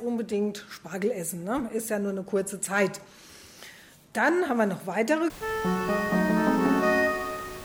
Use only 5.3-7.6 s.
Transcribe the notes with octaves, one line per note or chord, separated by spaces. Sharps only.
A4
F#3 F#4
G#3 D#5
F#3 A3 D#4
F#3 A3
A4
G#3 C4
F#4
A3 C#4
D#5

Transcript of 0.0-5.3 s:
unbedingt Spargel essen. Ne? Ist ja nur eine kurze Zeit. Dann haben wir noch weitere